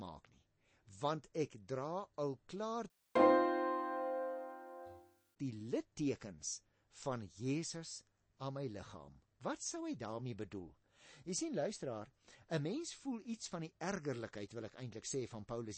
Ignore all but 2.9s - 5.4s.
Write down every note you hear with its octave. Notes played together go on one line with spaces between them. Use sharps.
C4 D#4 F4 C5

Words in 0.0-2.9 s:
maak nie want ek dra al klaar